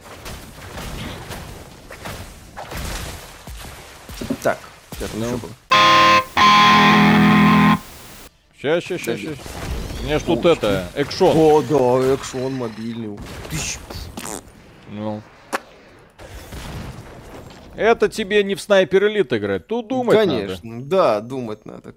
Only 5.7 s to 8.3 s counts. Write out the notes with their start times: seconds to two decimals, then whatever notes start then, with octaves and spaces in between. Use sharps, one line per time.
5.72 C5 D#5
6.37 E2 G#3